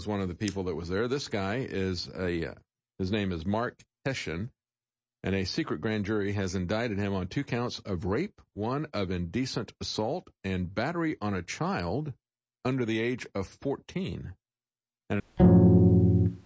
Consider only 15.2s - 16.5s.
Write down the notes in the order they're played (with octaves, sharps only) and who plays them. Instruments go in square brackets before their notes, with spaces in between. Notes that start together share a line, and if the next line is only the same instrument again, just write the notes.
[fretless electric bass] F#2 A2 F3 F#3